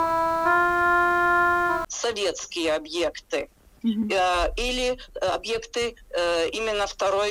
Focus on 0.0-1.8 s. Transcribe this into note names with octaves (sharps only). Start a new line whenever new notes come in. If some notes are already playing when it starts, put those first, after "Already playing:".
Already playing: E4
F4
E4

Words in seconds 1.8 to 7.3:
советские объекты. Mm-hmm. или объекты э, именно Второй